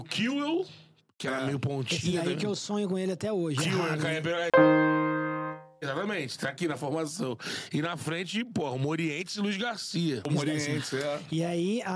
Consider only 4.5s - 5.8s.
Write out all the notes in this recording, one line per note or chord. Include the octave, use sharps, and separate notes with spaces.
D#3 C5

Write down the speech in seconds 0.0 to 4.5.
Kiwell, que era meio Esse pontinha. daí né? que eu sonho com ele até hoje. É raro, né? é,